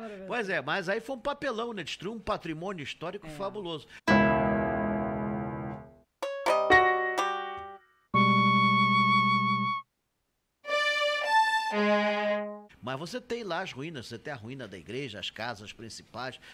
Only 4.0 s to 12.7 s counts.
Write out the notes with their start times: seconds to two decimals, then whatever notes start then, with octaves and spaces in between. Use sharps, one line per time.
4.08 E1 C#2 E4
6.22 C#5
6.46 C3 G3 D#5
6.70 F#4 A#6
7.18 G3 G4
8.14 B2 G3 G#3 C#6
10.67 D5
11.26 A5
11.74 G#3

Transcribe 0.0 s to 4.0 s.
professor? Pois é, mas aí foi um papelão, né? Destruiu um patrimônio histórico É. fabuloso.